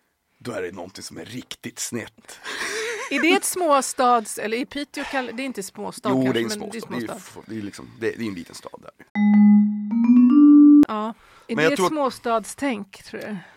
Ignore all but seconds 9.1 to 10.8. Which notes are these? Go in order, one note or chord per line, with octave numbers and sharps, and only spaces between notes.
G#3
G#3
A#3
B3
C#4
D4